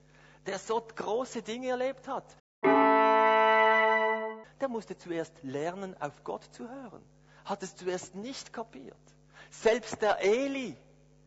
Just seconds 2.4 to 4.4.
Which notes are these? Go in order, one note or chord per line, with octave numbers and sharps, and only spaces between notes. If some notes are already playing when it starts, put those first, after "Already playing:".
A3 C#4 G4 B5